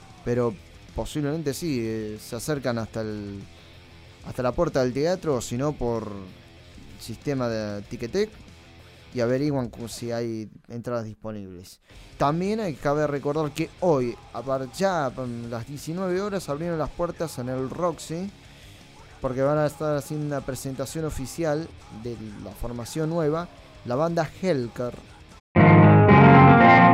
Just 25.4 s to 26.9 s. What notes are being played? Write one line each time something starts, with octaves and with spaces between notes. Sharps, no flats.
G#2 D#3 F3
G#3
F#2 C#3 F3 G#3
A#3
C4
A#3
A#2 F3 C4
F3